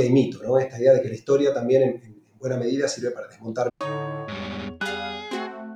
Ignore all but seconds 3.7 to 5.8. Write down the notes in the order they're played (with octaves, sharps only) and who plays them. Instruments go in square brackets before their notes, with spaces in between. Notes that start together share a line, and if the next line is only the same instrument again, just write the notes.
[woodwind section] A2 D3 [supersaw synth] D#4 [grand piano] C#5
[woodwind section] E2 [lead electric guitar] G#2 G3
[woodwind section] E2 [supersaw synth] G3 F5 [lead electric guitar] G#4 [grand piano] F#6
[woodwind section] A3 [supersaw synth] C4 F#4